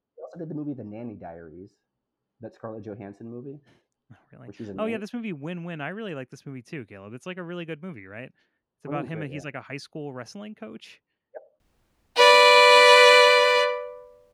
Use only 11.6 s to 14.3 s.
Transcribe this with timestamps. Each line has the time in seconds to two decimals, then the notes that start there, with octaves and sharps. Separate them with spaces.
12.16 B4 D5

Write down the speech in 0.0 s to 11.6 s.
They also did the movie The Nanny Diaries, that Scarlett Johansson movie. Oh, really? Oh yeah, this movie Win Win. I really like this movie too, Caleb. It's like a really good movie, right? It's about him. great, He's yeah. like a high school wrestling coach.